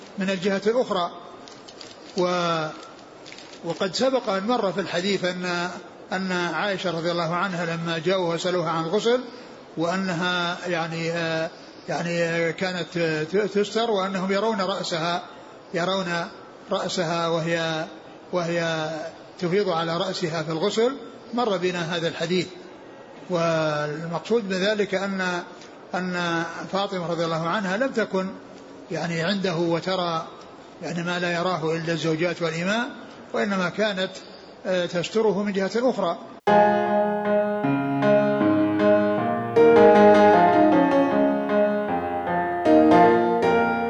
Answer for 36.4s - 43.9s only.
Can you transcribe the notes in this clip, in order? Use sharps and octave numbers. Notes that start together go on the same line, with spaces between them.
F3 G#3 G#4
G#3
G#3
C#3
G#3
G#2
G#3
A#2
D#3 A#3 A#4
G#3 G#4
G#2 G#3 G#4
G#3 G#4
F3 F4
F4
D#4
F3 C#4
C#4
G#3
G#3
F2
F3
A#3 D#4
F3 F4
A#3
F2 A#3 A#4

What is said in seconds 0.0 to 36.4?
من الجهة الأخرى. و وقد سبق أن مر في الحديث أن أن عائشة رضي الله عنها لما جاءوا وسألوها عن الغسل وأنها يعني يعني كانت تستر وأنهم يرون رأسها يرون رأسها وهي وهي تفيض على رأسها في الغسل مر بنا هذا الحديث. والمقصود بذلك أن أن فاطمة رضي الله عنها لم تكن يعني عنده وترى يعني ما لا يراه إلا الزوجات والإماء وإنما كانت تستره من جهة أخرى